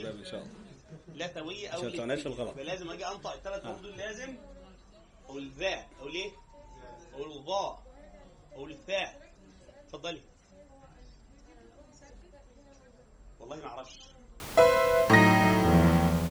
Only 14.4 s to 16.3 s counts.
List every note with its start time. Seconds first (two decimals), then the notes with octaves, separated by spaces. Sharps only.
14.57 B4 C5 E5
15.10 A2 F#3 D#4 A#6
15.62 E2 F3